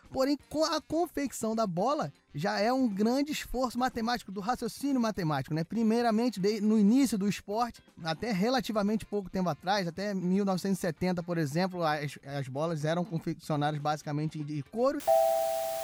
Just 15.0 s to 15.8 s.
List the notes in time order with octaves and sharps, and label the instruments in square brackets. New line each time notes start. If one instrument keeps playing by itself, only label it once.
[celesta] E5 G5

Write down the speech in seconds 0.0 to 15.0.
Porém, com a confecção da bola já é um grande esforço matemático, do raciocínio matemático, né? Primeiramente, no início do esporte, até relativamente pouco tempo atrás, até 1970, por exemplo, as, as bolas eram confeccionadas basicamente de couro